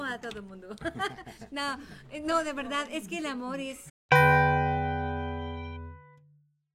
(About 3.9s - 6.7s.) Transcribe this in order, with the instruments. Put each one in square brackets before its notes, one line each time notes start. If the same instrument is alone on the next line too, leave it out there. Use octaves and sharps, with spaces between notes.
[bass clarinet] E2 [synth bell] D3 A#6 [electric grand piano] B4 [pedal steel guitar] G5